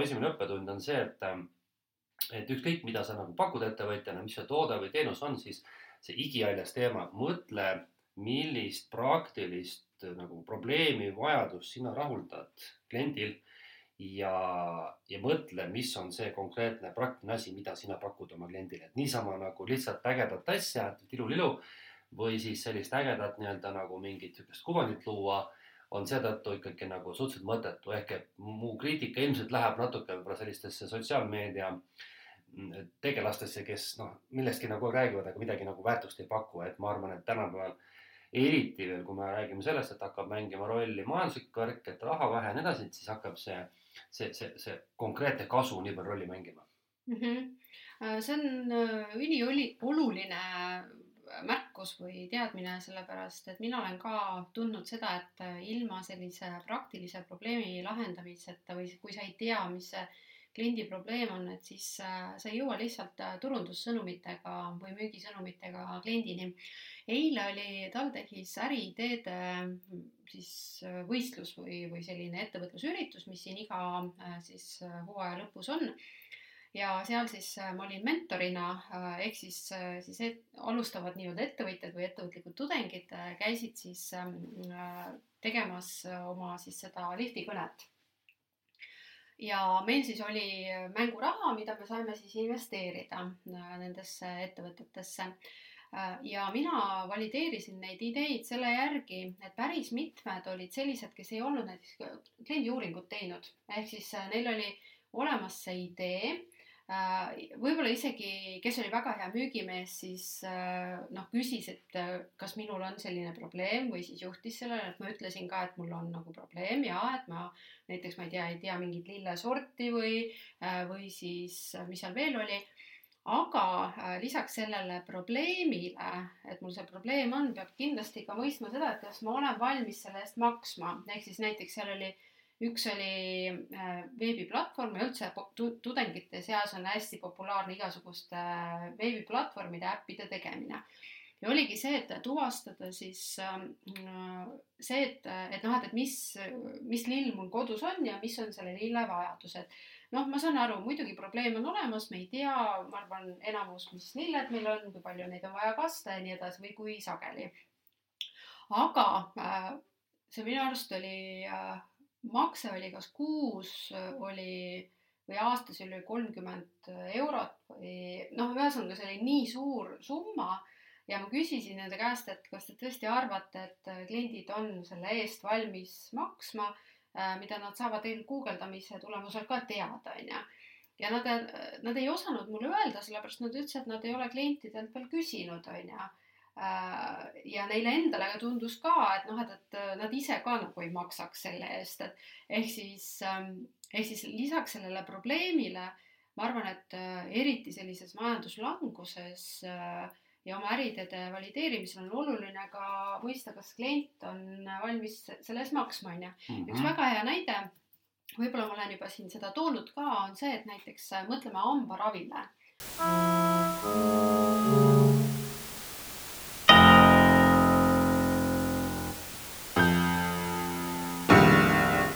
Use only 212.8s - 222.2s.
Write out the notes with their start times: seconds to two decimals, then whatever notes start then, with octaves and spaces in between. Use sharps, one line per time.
213.00 F3 E4
213.84 G#2 A3 G#4
214.63 C#3 G3
216.69 F1 C4 A#4 D#5
219.76 F2 G6
221.29 F1 A#1 D#3 G3 C#7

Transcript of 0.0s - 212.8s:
esimene õppetund on see, et, et ükskõik, mida sa nagu pakud ettevõtjana, mis see toode või teenus on, siis see igihaljas teema, mõtle, millist praktilist nagu probleemi, vajadust sina rahuldad kliendil ja, ja mõtle, mis on see konkreetne praktiline asi, mida sina pakud oma kliendile, et niisama nagu lihtsalt ägedat asja, tilulilu või siis sellist ägedat nii-öelda nagu mingit sihukest kuvandit luua, on seetõttu ikkagi nagu suhteliselt mõttetu, ehk et mu kriitika ilmselt läheb natuke võib-olla sellistesse sotsiaalmeedia tegelastesse, kes noh, millestki nagu räägivad, aga midagi nagu väärtust ei paku, et ma arvan, et tänapäeval eriti veel, kui me räägime sellest, et hakkab mängima rolli majanduslik värk, et raha vähe ja nii edasi, et siis hakkab see see, see, see konkreetne kasu nii palju rolli mängima mm. -hmm. see on äh, ülioluline märkus või teadmine, sellepärast et mina olen ka tundnud seda, et äh, ilma sellise praktilise probleemi lahendamiseta või kui sa ei tea, mis see kliendi probleem on, et siis sa ei jõua lihtsalt turundussõnumitega või müügisõnumitega kliendini. eile oli TalTechis äriideede siis äh, võistlus või, või selline ettevõtlusüritus, mis siin iga äh, siis äh, hooaja lõpus on. ja seal siis ma olin mentorina ehk siis, siis et, alustavad nii-öelda ettevõtjad või ettevõtlikud tudengid käisid siis ähm, tegemas oma siis seda liftikõnet ja meil siis oli mänguraha, mida me saime siis investeerida nendesse ettevõtetesse Äh, ja mina valideerisin neid ideid selle järgi, et päris mitmed olid sellised, kes ei olnud näiteks kliendiuuringut teinud, ehk siis äh, neil oli olemas see idee. Äh, võib-olla isegi, kes oli väga hea müügimees, siis noh, küsis, et kas minul on selline probleem või siis juhtis sellele, et ma ütlesin ka, et mul on nagu probleem ja et ma näiteks ma ei tea, ei tea mingit lillesorti või, või siis mis seal veel oli. Aga äh, lisaks sellele probleemile, et mul see probleem on, peab kindlasti ka mõistma seda, et kas ma olen valmis selle eest maksma, ehk siis näiteks seal oli, üks oli äh, veebiplatvorm ja üldse tudengite seas on hästi populaarne igasuguste äh, veebiplatvormide äppide tegemine. ja oligi see, et tuvastada siis äh, see, et, et noh, et, et mis, mis lill mul kodus on ja mis on selle lille vajadused. noh, ma saan aru, muidugi probleem on olemas, me ei tea, ma arvan, enamus, mis lilled meil on, kui palju neid on vaja kasta ja nii edasi või kui sageli. aga äh, see minu arust oli makse oli kas kuus oli või aastas oli kolmkümmend eurot või noh, ühesõnaga see oli nii suur summa ja ma küsisin nende käest, et kas te tõesti arvate, et kliendid on selle eest valmis maksma, äh, mida nad saavad tegelikult guugeldamise tulemusel ka teada, onju. ja nad, nad ei osanud mulle öelda, sellepärast nad ütlesid, et nad ei ole klientidelt veel küsinud, onju ja neile endale tundus ka, et noh, et, et nad ise ka nagu ei maksaks selle eest, et ehk siis, ähm, ehk siis lisaks sellele probleemile ma arvan, et äh, eriti sellises majanduslanguses äh, ja oma äriidede valideerimisel on oluline ka mõista, kas klient on valmis selle eest maksma, on ju. üks mhm. väga hea näide, võib-olla ma olen juba siin seda toonud ka, on see, et näiteks mõtleme hambaravile.